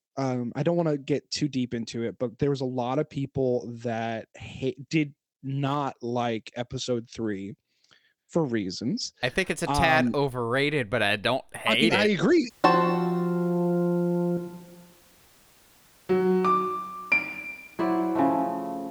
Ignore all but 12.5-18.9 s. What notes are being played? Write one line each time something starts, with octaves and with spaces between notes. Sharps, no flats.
F3 C4 F#4 A5
F#3
D6
D7
F#3 E4 C5 D5
C#3 F3 A3